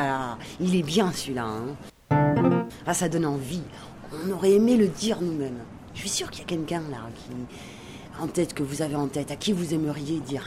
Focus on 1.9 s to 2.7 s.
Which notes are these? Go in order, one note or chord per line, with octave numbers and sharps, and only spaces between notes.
C2 D3 D4
C3 F3 A#3 C4
A#3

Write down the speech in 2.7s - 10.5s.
Ah, ça donne envie. On aurait aimé le dire nous-mêmes. Je suis sûre qu'il y a quelqu'un là qui, en tête que vous avez en tête, à qui vous aimeriez dire